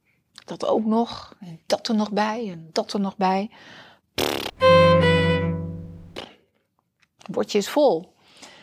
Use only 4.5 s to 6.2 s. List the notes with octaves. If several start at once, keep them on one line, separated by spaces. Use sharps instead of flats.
F#2 E3 C5
B4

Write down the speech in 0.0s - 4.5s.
dat ook nog, en dat er nog bij, en dat er nog bij.